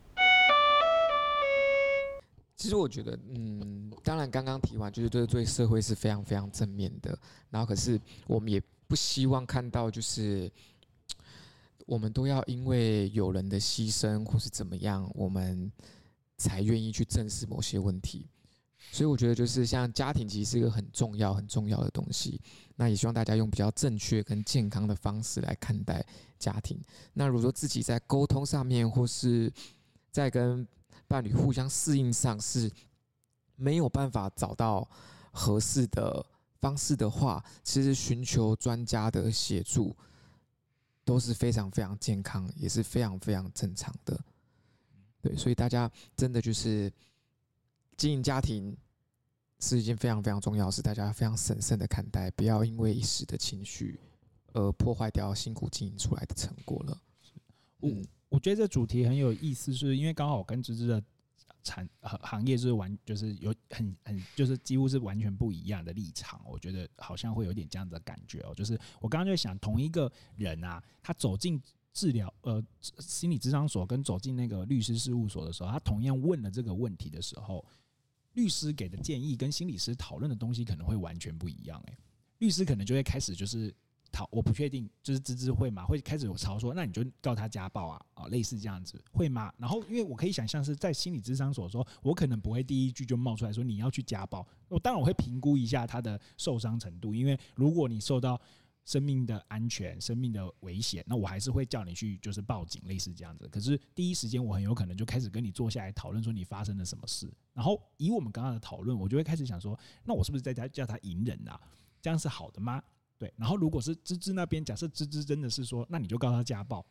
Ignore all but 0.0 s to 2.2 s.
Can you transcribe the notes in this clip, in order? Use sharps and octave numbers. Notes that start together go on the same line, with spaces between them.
F#5
D5
E5
D5
C#5